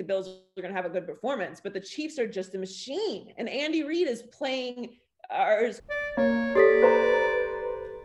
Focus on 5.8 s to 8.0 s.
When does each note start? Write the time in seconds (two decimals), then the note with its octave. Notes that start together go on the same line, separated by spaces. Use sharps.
5.90 D5
6.17 A#3 C#5
6.55 G4 A4 D5 B6
6.82 B4 C5 A#5